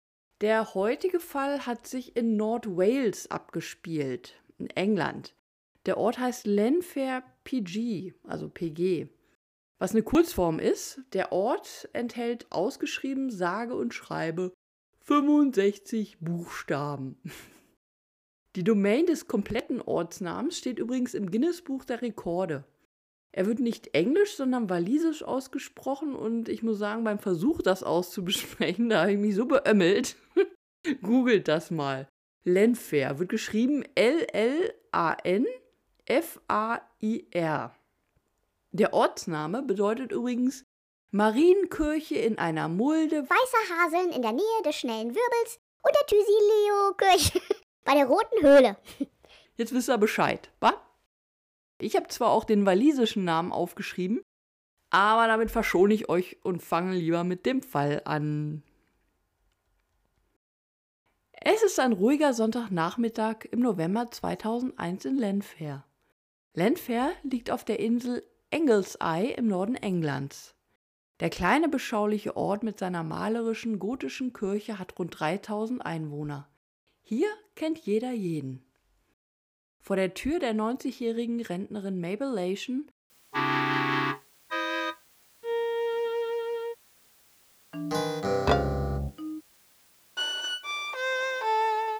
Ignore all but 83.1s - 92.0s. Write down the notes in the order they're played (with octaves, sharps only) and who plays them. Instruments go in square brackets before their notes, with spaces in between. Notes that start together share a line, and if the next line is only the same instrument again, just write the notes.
[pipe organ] C#3 C4 D4 E4 F#4 G4
E4 C5 D#5 D#6
[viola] A#4
[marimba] E3 D4
[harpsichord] D#3 B4 [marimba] D#5 G#5 C6
[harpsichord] G2 C3 [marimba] B4
[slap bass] C#2 [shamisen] C#3 F3 F5 [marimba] F#6
[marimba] D#4
[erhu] F#6
D6
C5
A4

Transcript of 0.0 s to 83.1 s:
Der heutige Fall hat sich in Nord Wales abgespielt, in England. Der Ort heißt Lenfair PG, also PG was eine Kurzform ist. Der Ort enthält ausgeschrieben sage und schreibe 65 Buchstaben. Die Domain des kompletten Ortsnamens steht übrigens im Guinness-Buch der Rekorde. Er wird nicht englisch, sondern walisisch ausgesprochen und ich muss sagen, beim Versuch, das auszubesprechen, da habe ich mich so beömmelt. Googelt das mal. Lenfair wird geschrieben L-L-A-N-F-A-I-R. Der Ortsname bedeutet übrigens Marienkirche in einer Mulde, weißer Haseln in der Nähe des schnellen Wirbels und der Thysileo-Kirche bei der Roten Höhle. Jetzt wisst ihr Bescheid, wa? Ich habe zwar auch den walisischen Namen aufgeschrieben, aber damit verschone ich euch und fange lieber mit dem Fall an. Es ist ein ruhiger Sonntagnachmittag im November 2001 in Lenfair. Lenfair liegt auf der Insel Anglesey im Norden Englands. Der kleine beschauliche Ort mit seiner malerischen gotischen Kirche hat rund 3000 Einwohner. Hier kennt jeder jeden. Vor der Tür der 90-jährigen Rentnerin Mabel Lation